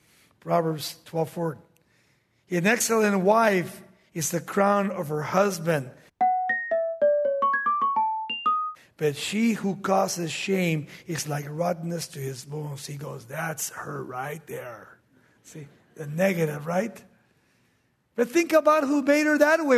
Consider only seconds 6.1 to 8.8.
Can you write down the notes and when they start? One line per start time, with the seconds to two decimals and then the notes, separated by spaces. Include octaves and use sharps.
6.21 F#5
6.49 A#6
6.71 E5
7.02 D5
7.25 C#5
7.42 C#6
7.54 G#6
7.66 D6
7.82 C#6
7.96 A5
8.30 F7
8.46 D#6